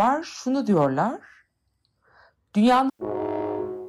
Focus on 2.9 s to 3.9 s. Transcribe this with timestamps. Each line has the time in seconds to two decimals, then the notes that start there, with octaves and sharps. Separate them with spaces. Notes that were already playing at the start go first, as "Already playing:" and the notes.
3.01 G#2 F#4
3.19 E4
3.39 F#4
3.58 F#4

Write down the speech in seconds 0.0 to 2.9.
var. Şunu diyorlar. Dünyanın